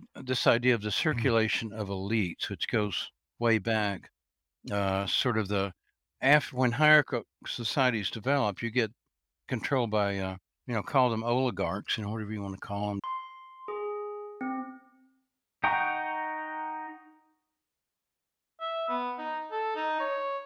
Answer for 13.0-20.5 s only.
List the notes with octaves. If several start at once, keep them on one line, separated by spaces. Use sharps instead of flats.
C6
G#4
C4
D#4 F#5 G5 A#5 C#6
E5
B3
D#4
A4
D#4
C#5